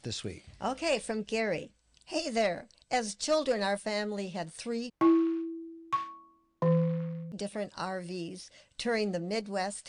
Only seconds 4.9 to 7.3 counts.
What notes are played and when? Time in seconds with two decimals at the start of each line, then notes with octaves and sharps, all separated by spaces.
5.01 E4
5.93 C#6
6.62 E3